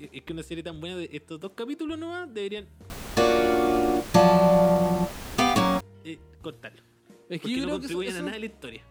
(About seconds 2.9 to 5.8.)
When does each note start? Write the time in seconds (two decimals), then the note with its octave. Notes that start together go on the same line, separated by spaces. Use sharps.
3.17 A#3 C#4 D4 F4 F#4
4.14 E2 F3 F#3 F4 D5 A5
5.38 B3 G4 F5 G5
5.56 F#3 A#3 C#4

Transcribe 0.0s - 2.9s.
Es que una serie tan buena, de estos dos capítulos nomás, deberían